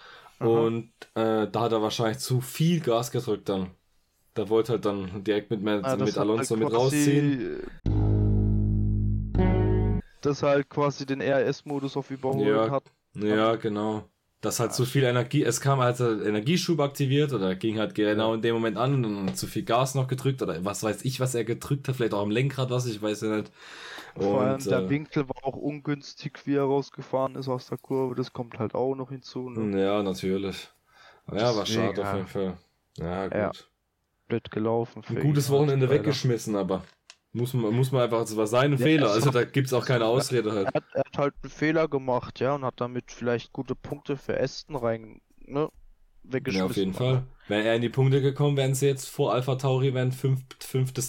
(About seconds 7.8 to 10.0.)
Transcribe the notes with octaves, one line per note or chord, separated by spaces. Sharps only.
G#1
G#1 F#3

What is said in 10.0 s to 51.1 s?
Dass er halt quasi den RS-Modus auf Überholen Ja. hat. Ja, genau. Das hat zu viel Energie, es kam halt der Energieschub aktiviert oder ging halt genau in dem Moment an und zu viel Gas noch gedrückt oder was weiß ich, was er gedrückt hat, vielleicht auch am Lenkrad, was ich weiß ja nicht. Vor allem Und, der äh, Winkel war auch ungünstig, wie er rausgefahren ist aus der Kurve. Das kommt halt auch noch hinzu. Ne? Ja, natürlich. Ja, war schade auf jeden Fall. Ja, gut. Ja, Blöd gelaufen. Ein gutes halt, Wochenende leider. weggeschmissen, aber muss man, muss man einfach, es war sein Ja, Fehler, es also da gibt's auch keine Ausrede halt. Er hat, er hat halt einen Fehler gemacht, ja, und hat damit vielleicht gute Punkte für Aston rein, ne, weggeschmissen. Ja, auf jeden Fall. Wäre er in die Punkte gekommen, wären sie jetzt vor Alpha Tauri, wären fünf, fünftes